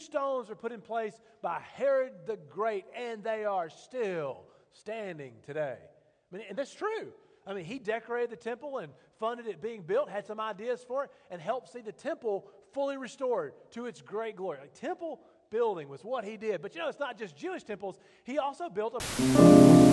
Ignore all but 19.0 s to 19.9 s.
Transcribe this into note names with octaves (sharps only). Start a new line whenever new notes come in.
C3
F3 G#3 D4
C3
F3 G#3 D4